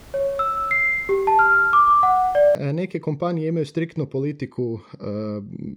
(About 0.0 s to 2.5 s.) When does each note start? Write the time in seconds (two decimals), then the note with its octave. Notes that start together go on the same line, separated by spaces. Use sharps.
0.14 C#5
0.39 E6
0.71 C7
1.09 G4
1.27 A5
1.39 F6
1.73 D6
2.03 F#5
2.35 D5